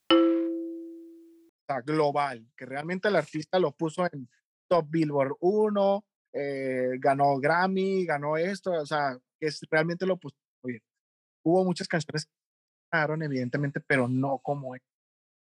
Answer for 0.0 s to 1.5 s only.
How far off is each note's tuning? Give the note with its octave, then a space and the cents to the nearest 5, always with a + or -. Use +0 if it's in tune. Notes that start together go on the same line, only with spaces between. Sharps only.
E4 +10 C5 +0